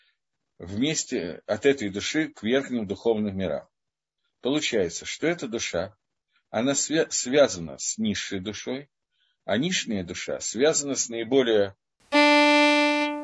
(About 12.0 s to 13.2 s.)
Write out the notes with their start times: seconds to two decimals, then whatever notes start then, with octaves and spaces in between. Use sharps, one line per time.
12.13 D4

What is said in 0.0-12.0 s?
вместе от этой души к верхним духовным мирам. Получается, что эта душа, она свя- связана с низшей душой, а нижняя душа связана с наиболее,